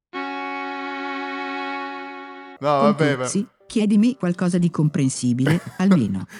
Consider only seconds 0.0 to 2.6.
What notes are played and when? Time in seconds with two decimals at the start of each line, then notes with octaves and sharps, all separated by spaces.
0.13 C#4 F#4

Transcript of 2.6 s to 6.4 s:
No, vabbè, Contuzzi? Chiedimi qualcosa di comprensibile, almeno.